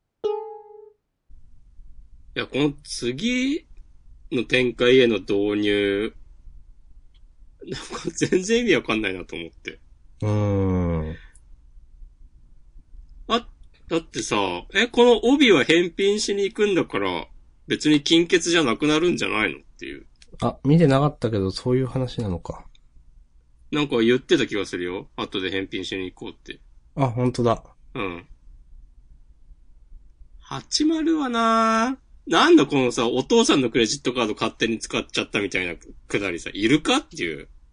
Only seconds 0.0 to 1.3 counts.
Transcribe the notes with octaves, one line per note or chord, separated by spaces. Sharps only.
G#4 A4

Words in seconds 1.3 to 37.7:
や、この次の展開への導入、なんか全然意味わかんないなと思って。うーん。あ、だってさ、え、この帯は返品しに行くんだから、別に金欠じゃなくなるんじゃないのっていう。あ、見てなかったけど、そういう話なのか。なんか言ってた気がするよ。後で返品しに行こうって。あ、本当だ。うん。80はななんだこのさ、お父さんのクレジットカード勝手に使っちゃったみたいなくだりさ、いるかっていう。